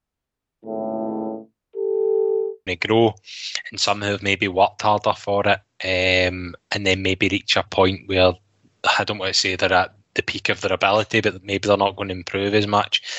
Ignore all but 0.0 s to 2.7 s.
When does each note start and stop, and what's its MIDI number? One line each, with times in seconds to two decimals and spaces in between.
0.65 1.38 32
0.65 1.38 37
0.65 1.38 45
1.75 2.49 67
1.75 2.49 69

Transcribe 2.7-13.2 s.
to grow, and some who have maybe worked harder for it, um, and then maybe reach a point where I don't want to say they're at the peak of their ability, but maybe they're not going to improve as much,